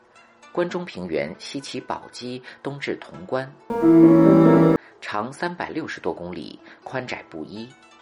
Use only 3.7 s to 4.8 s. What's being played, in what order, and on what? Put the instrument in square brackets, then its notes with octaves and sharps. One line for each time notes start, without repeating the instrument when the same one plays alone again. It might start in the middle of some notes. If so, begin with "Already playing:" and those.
Already playing: [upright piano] A#3
[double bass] E3 [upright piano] E4
[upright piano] C#4
G3
A#3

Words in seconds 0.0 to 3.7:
关中平原西起宝鸡，东至潼关，